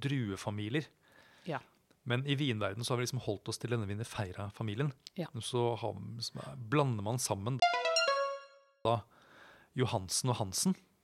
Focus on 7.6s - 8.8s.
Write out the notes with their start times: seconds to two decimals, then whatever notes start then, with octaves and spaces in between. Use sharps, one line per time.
7.62 F5
7.73 B4
7.85 E5
7.96 F6
8.08 C#5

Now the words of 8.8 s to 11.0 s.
da Johansen og Hansen